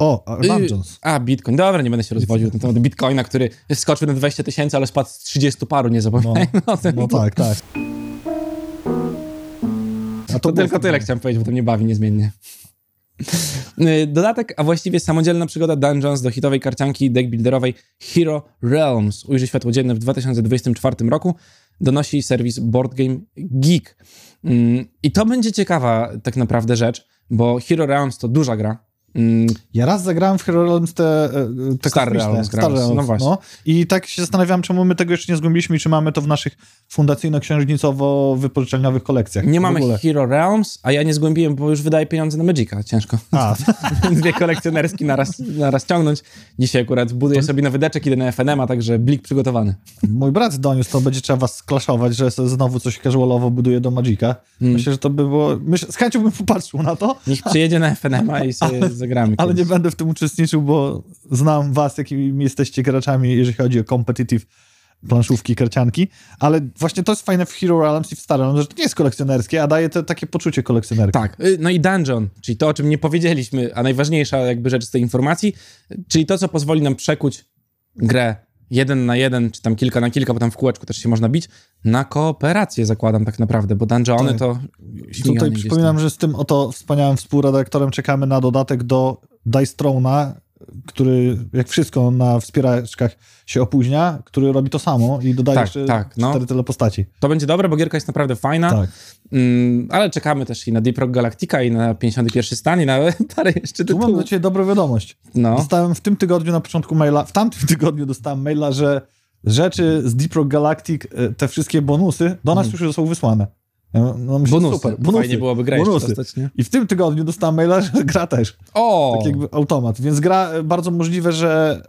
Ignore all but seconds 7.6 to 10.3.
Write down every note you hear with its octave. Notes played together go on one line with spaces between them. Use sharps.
A#2 D4 D#7
D#4 E4 E5 F5
E3 A#3 B3 F#4 A#4
D#4
A2 A3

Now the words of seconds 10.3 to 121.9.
A To, to, tylko tyle chciałem powiedzieć, bo to mnie bawi niezmiennie. Y, Dodatek, a właściwie samodzielna przygoda Dungeons do hitowej karcianki deckbuilderowej Hero Realms ujrzy światło dzienne w 2024 roku. Donosi serwis Board Game Geek. Mm, I to będzie ciekawa tak naprawdę rzecz, bo Hero Realms to duża gra. Mm, Ja raz zagrałem w Hero Realms te, e, te Star Realms Star grałeś, Realms, no właśnie. I tak się zastanawiam, czemu my tego jeszcze nie zgłębiliśmy i czy mamy to w naszych fundacyjno-księżnicowo-wypożyczalniowych kolekcjach. Nie mamy. Hero Realms, a ja nie zgłębiłem, bo już wydaję pieniądze na Magica. Ciężko. A, Dwie kolekcjonerski naraz, naraz ciągnąć. Dzisiaj akurat buduję sobie nowy deczek, idę na FNM-a, także blik przygotowany. mój brat doniósł, to będzie trzeba was sklaszować, że znowu coś casualowo buduje do Magica. Hmm. Myślę, że to by było... Myślę, z chęcią bym popatrzył na to, Niech przyjedzie na FNM-a i sobie zagramy. ale nie będę w tym uczestniczył, bo znam was, jakimi jesteście graczami, jeżeli chodzi o competitive planszówki, karcianki, ale właśnie to jest fajne w Hero Realms i w Star Realms, że to nie jest kolekcjonerskie, a daje to takie poczucie kolekcjonerki. Tak, y, no i Dungeon, czyli to, o czym nie powiedzieliśmy, a najważniejsza jakby rzecz z tej informacji, czyli to, co pozwoli nam przekuć grę jeden na jeden, czy tam kilka na kilka, bo tam w kółeczku też się można bić, na kooperację zakładam tak naprawdę, bo Dungeony Tak. to Tutaj przypominam, że z tym oto wspaniałym współredaktorem czekamy na dodatek do Dice Throna, który jak wszystko na wspieraczkach się opóźnia, który robi to samo i dodaje Tak, jeszcze tak, no. cztery tyle postaci. To będzie dobre, bo gierka jest naprawdę fajna, Tak. mm, ale czekamy też i na Deep Rock Galactica, i na 51 stan, i na parę jeszcze Tu mam tytułów. do ciebie dobrą wiadomość. No, Dostałem w tym tygodniu na początku maila, w tamtym tygodniu dostałem maila, że rzeczy z Deep Rock Galactic, e, te wszystkie bonusy, do nas już są wysłane. Ja No, myślę, bonusy. Super, bonusy. Fajnie byłoby jeszcze bonusy. dostać? I w tym tygodniu dostałem maila, że gra też. O! Tak jakby automat. Więc gra e, bardzo możliwe, że.